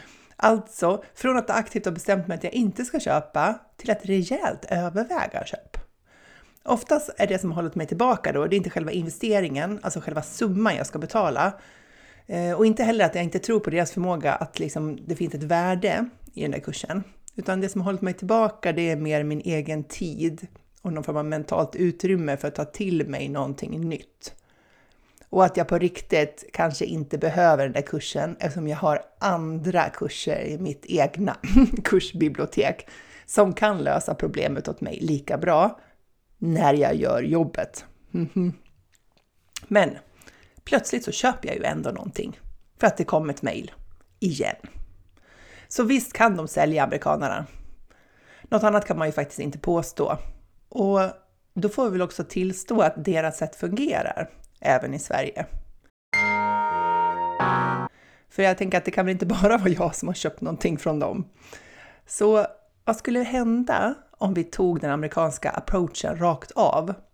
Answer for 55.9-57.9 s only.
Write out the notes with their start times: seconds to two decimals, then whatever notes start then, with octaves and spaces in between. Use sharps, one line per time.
56.14 G#2 D#4 G#4 A#4 C7
56.69 F2 A#5
57.40 E2 C3 F#3 B3 G4 A#4 B4 G#5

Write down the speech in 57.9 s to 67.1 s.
För jag tänker att det kan väl inte bara vara jag som har köpt någonting från dem. Så vad skulle hända om vi tog den amerikanska approachen rakt av